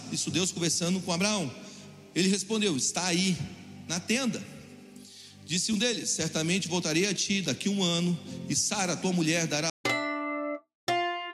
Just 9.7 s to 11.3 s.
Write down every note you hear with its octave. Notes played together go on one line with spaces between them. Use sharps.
D4 E5
F4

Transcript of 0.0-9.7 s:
Isso Deus conversando com Abraão. Ele respondeu: Está aí, na tenda. Disse um deles: Certamente voltarei a ti daqui um ano, e Sara, tua mulher, dará